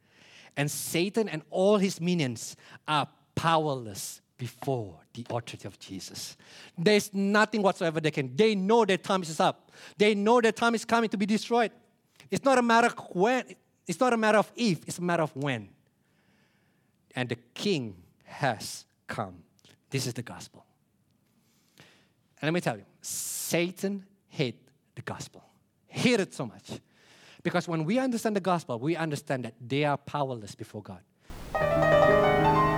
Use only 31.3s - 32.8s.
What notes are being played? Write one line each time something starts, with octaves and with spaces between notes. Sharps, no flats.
D#5
D#2 D5
E5
D#3
D#5
F1 D5
D#5
G#3 D5
D#2 F#5
D#3
A5
C6